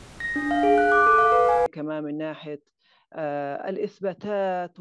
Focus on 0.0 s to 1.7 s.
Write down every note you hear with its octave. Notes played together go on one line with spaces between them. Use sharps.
A#6
D4
F5
G#4
F#6
D6
A4
F5
B4
G#5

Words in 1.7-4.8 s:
كمان من ناحية الإثباتات